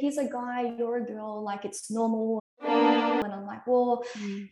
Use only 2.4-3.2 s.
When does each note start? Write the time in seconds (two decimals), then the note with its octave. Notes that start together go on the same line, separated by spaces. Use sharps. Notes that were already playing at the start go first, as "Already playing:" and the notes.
2.64 A#3 B3 D4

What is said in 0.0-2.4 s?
he's a guy, you're a girl, like it's normal.